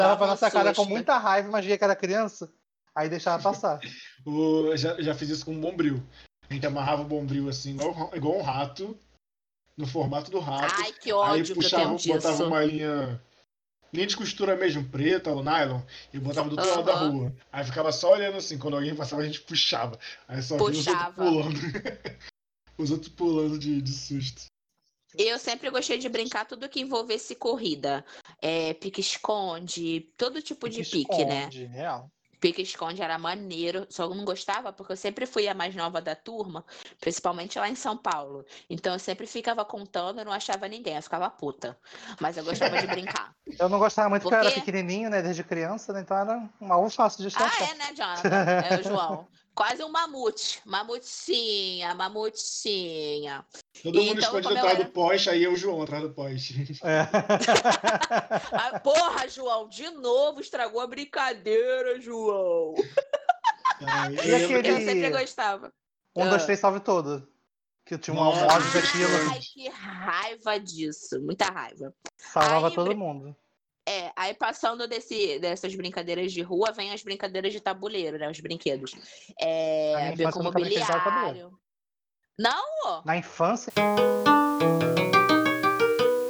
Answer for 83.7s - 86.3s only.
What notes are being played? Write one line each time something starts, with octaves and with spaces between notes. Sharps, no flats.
G#3
B3
D4
E3
B2
F#3
G4
D#4
C#5
G4
A#4
B3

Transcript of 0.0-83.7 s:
olhava pra um nossa cara com muita raiva, mas via que era criança. Aí deixava passar. O- eu já, já fiz isso com um bombril. A gente amarrava o bombril assim, igual, igual um rato, no formato do rato. Ai, que aí ódio que eu puxava, tenho botava disso. uma linha. Linha de costura mesmo, preta ou nylon, e botava do outro lado da rua. Aí ficava só olhando assim, quando alguém passava, a gente puxava. Aí só via os outros Puxava. pulando. os outros pulando de, de susto. Eu sempre gostei de brincar tudo que envolvesse corrida. É, pique-esconde, todo tipo de pique, né? Esconde, Real. Pique-esconde era maneiro, só eu não gostava porque eu sempre fui a mais nova da turma, principalmente lá em São Paulo. Então eu sempre ficava contando e não achava ninguém, eu ficava puta. Mas eu gostava de brincar. Eu não gostava muito porque eu Por era pequenininho, né? Desde criança, né? Então era um alvo fácil de achar. Ah, é, né, Jonathan? É o João. Quase um mamute. Mamutinha, mamutinha. Todo mundo Então, esconde eu atrás era- do poste, aí eu e o João atrás do poste. É. Ah, porra, João, de novo estragou a brincadeira, João. E eu lembro aquele- Eu sempre gostava. Um, Ah. dois, três, salve todo. Que tinha um Nossa. almoço daquilo. Ai, que raiva disso. Muita raiva. Salvava Aí, todo mundo. É, aí passando desse, dessas brincadeiras de rua, vem as brincadeiras de tabuleiro, né? Os brinquedos. É, banco infância Não, Na infância,